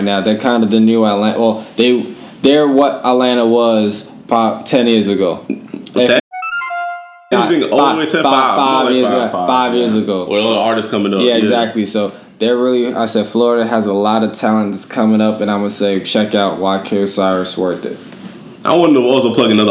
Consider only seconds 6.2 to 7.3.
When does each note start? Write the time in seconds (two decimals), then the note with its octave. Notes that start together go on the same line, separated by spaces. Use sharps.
6.33 F#5
6.42 E6
6.52 F6
6.61 C6
6.70 F5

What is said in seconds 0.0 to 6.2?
now. They're kind of the new Atlanta. Well, they they're what Atlanta was pop ten years ago. If that